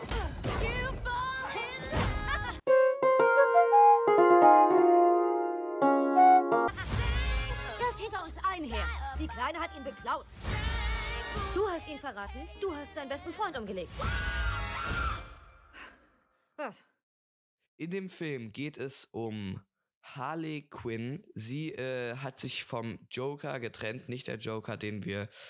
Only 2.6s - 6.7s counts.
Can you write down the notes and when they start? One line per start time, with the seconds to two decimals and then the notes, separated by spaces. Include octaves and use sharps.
2.67 C5 C#5
3.02 C5
3.19 A#4
3.37 C#5
3.54 F5
3.72 G#5
4.07 G#4
4.18 F4
4.30 F4
4.42 D#4 G#5
4.70 F#4
4.77 F4
5.82 C#4
6.16 F#5
6.52 A#3